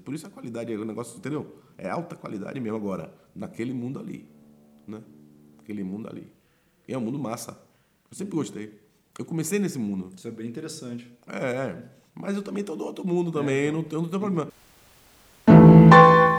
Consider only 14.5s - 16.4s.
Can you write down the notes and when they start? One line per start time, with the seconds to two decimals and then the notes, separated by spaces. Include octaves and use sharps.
15.48 D#2 E3 A3
15.91 B4 G5 C6 C#6 A6